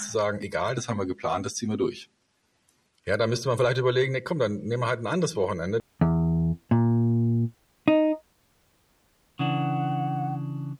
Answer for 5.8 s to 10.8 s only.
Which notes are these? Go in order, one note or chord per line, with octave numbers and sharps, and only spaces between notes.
E2
A#2
D#4
C#3 E3 D4 F#5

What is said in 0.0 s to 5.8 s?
zu sagen, egal, das haben wir geplant, das ziehen wir durch. Ja, da müsste man vielleicht überlegen, nee, komm, dann nehmen wir halt ein anderes Wochenende,